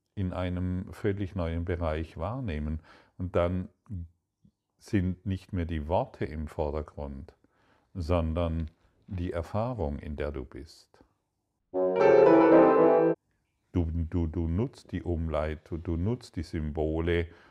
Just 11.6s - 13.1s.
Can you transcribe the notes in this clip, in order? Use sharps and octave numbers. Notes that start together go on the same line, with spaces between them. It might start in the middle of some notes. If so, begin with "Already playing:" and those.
F#2
A#4
C#3 F3 G4 A4
E3 B4
A#4
A4 B4
G3 C4 D#4 G4 A4
E3